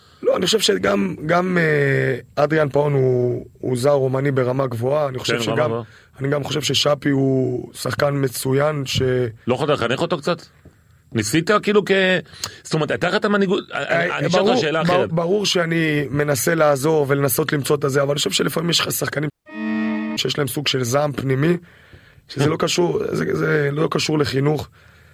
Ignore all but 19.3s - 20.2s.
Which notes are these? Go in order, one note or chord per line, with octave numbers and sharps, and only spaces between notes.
A3 D#4